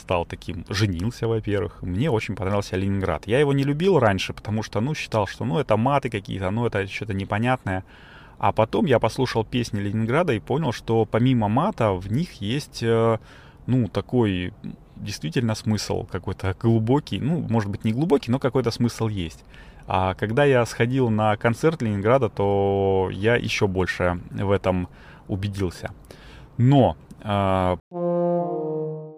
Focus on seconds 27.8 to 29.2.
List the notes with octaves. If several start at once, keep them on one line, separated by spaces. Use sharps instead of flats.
F3
D#3